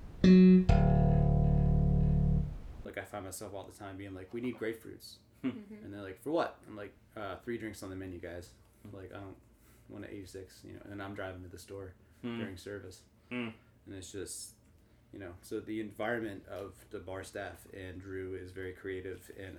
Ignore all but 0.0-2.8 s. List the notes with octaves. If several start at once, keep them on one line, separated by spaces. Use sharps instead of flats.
F#3
D1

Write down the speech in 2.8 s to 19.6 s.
Like I find myself all the time being like, we need grapefruits, hmm. mm-hmm. and they're like, for what? I'm like, uh, three drinks on the menu, guys. Hmm. Like I don't want to 86, you know, and I'm driving to the store hmm. during service, Mm. and it's just. You know, so the environment of the bar staff and Drew is very creative and